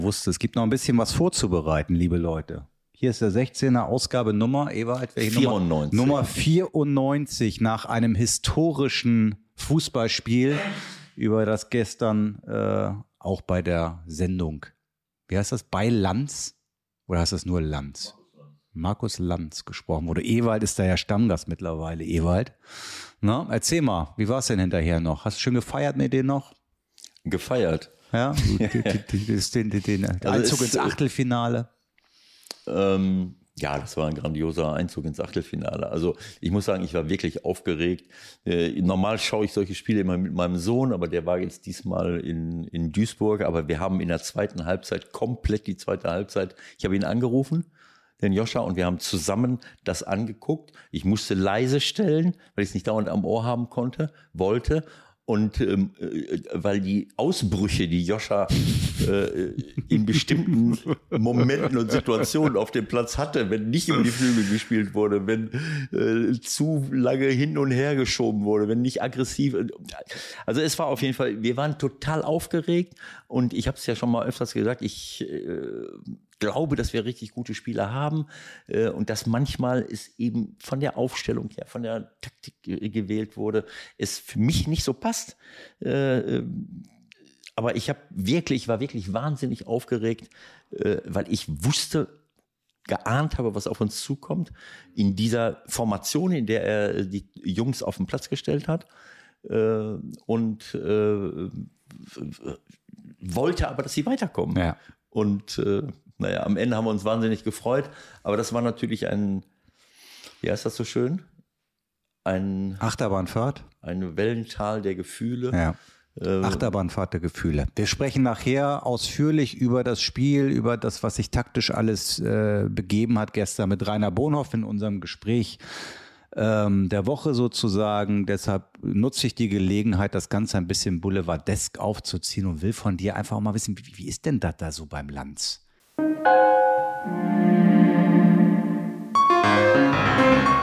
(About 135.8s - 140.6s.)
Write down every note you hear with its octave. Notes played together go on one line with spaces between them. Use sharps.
D#4
C5 F#5 G#5 F#6
F3 G#3 A3 D4
C#6
F4
G#2
C5
C#3
G#1
C2
C4
C#2
C#6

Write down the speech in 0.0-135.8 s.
wusste, es gibt noch ein bisschen was vorzubereiten, liebe Leute. Hier ist der 16er Ausgabe Nummer, Ewald, welche 94. Nummer? Nummer 94 nach einem historischen Fußballspiel, über das gestern äh, auch bei der Sendung, wie heißt das, bei Lanz? Oder heißt das nur Lanz? Markus Lanz gesprochen wurde. Ewald ist da ja Stammgast mittlerweile, Ewald. Na, erzähl mal, wie war es denn hinterher noch? Hast du schön gefeiert mit denen noch? Gefeiert. Ja, den, den, den, Also Einzug ins Achtelfinale. Ähm, ja, das war ein grandioser Einzug ins Achtelfinale. Also ich muss sagen, ich war wirklich aufgeregt. Äh, normal schaue ich solche Spiele immer mit meinem Sohn, aber der war jetzt diesmal in, in Duisburg. Aber wir haben in der zweiten Halbzeit komplett die zweite Halbzeit. Ich habe ihn angerufen, den Joscha, und wir haben zusammen das angeguckt. Ich musste leise stellen, weil ich es nicht dauernd am Ohr haben konnte, wollte. Und ähm, äh, weil die Ausbrüche, die Joscha äh, in bestimmten Momenten und Situationen auf dem Platz hatte, wenn nicht über die Flügel gespielt wurde, wenn äh, zu lange hin und her geschoben wurde, wenn nicht aggressiv. Also es war auf jeden Fall, wir waren total aufgeregt und ich habe es ja schon mal öfters gesagt, ich äh, glaube, dass wir richtig gute Spieler haben äh, und dass manchmal es eben von der Aufstellung her, von der Taktik ge- gewählt wurde, es für mich nicht so passt. Äh, äh, aber ich habe wirklich, ich war wirklich wahnsinnig aufgeregt, äh, weil ich wusste, geahnt habe, was auf uns zukommt, in dieser Formation, in der er die Jungs auf den Platz gestellt hat. Äh, und äh, wollte aber, dass sie weiterkommen. Ja. Und äh, naja, am Ende haben wir uns wahnsinnig gefreut. Aber das war natürlich ein, wie heißt das so schön? Ein, Achterbahnfahrt. ein Wellental der Gefühle. Ja. Achterbahnfahrt der Gefühle. Wir sprechen nachher ausführlich über das Spiel, über das, was sich taktisch alles äh, begeben hat gestern mit Rainer Bonhoff in unserem Gespräch ähm, der Woche sozusagen. Deshalb nutze ich die Gelegenheit, das Ganze ein bisschen boulevardesk aufzuziehen und will von dir einfach mal wissen, wie, wie ist denn das da so beim Lanz?